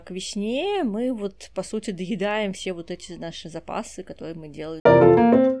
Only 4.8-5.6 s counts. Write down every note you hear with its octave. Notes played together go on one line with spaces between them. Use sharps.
F2 C3 E3 A#4 D5
F4 A4
A#3
C4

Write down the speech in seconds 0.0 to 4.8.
к весне, мы вот, по сути, доедаем все вот эти наши запасы, которые мы делали